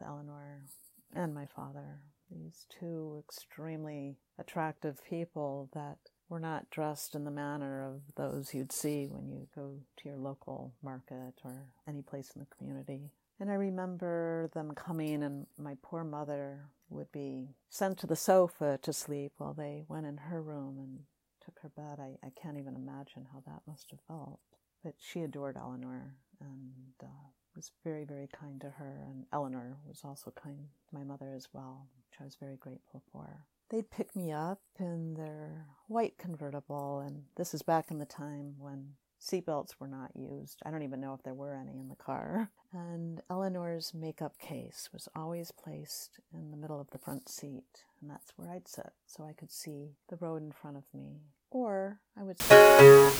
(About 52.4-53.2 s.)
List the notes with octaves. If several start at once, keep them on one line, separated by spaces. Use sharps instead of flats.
G#3 C#4 F#4
C#3